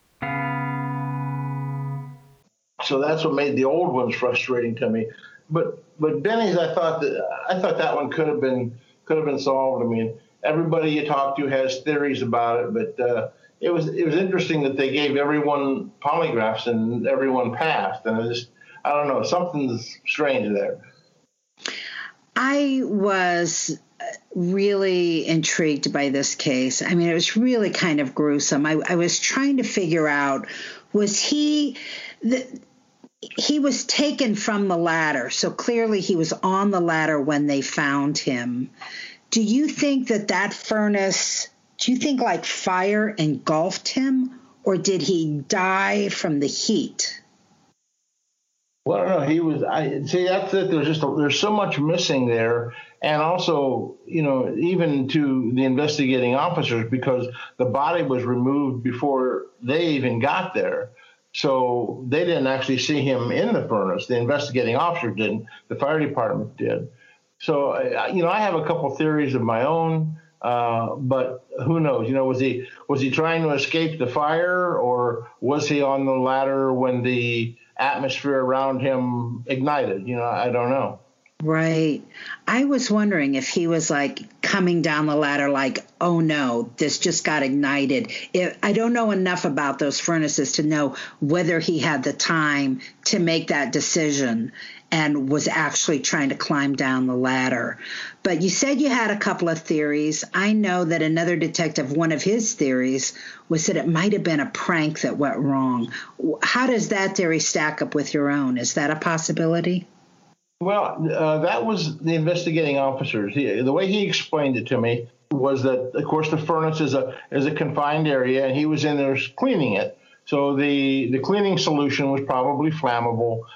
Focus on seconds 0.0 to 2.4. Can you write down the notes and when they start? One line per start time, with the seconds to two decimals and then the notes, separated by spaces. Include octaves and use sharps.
0.22 C#3 B3 F5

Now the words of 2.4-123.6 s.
so that's what made the old ones frustrating to me. But but Benny's, I thought that I thought that one could have been could have been solved. I mean, everybody you talk to has theories about it, but uh, it was it was interesting that they gave everyone polygraphs and everyone passed, and I just I don't know something's strange there. I was uh, really intrigued by this case. I mean, it was really kind of gruesome. I, I was trying to figure out was he the he was taken from the ladder, so clearly he was on the ladder when they found him. Do you think that that furnace do you think like fire engulfed him, or did he die from the heat? Well, know. He was. I see. That's it. There's just a, there's so much missing there, and also, you know, even to the investigating officers because the body was removed before they even got there, so they didn't actually see him in the furnace. The investigating officer didn't. The fire department did. So, you know, I have a couple theories of my own. Uh, but who knows? You know, was he was he trying to escape the fire, or was he on the ladder when the atmosphere around him ignited? You know, I don't know. Right. I was wondering if he was like coming down the ladder, like, oh no, this just got ignited. It, I don't know enough about those furnaces to know whether he had the time to make that decision and was actually trying to climb down the ladder. But you said you had a couple of theories. I know that another detective, one of his theories was that it might have been a prank that went wrong. How does that theory stack up with your own? Is that a possibility? Well, uh, that was the investigating officers. He, the way he explained it to me, was that, of course, the furnace is a is a confined area, and he was in there cleaning it. So the the cleaning solution was probably flammable.